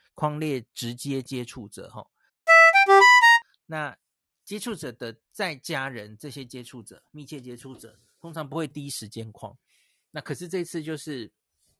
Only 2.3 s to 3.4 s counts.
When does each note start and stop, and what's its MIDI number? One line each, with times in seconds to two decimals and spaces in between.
2.48 2.69 76
2.74 2.83 79
2.88 2.99 67
3.01 3.18 83
3.22 3.36 82